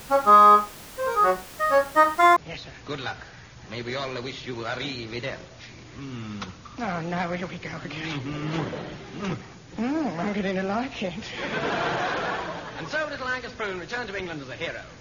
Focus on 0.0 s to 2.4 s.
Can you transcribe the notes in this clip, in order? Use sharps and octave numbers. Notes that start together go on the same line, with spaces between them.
C#4
G#3 G#4
C5
A#4
G#4
F#3 F#4
D#5
C#4 C#5
D#4 D#5
F4 F5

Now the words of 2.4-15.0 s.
Yes, sir. Good luck. May we all wish you arrivederci. Hmm. Oh, no, here we go again. Mm, I'm getting to like it. And so little Angus Prune returned to England as a hero.